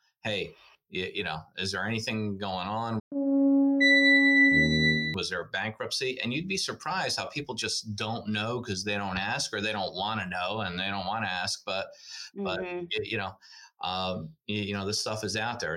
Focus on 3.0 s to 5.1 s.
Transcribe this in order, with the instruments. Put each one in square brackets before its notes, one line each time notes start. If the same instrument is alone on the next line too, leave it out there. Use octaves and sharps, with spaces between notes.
[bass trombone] C#4
[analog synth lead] B6
[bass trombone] D#2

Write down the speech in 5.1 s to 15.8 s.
Was there a bankruptcy? And you'd be surprised how people just don't know because they don't ask or they don't want to know and they don't want to ask. But, mm-hmm. but you know, um, you, you, know, this stuff is out there.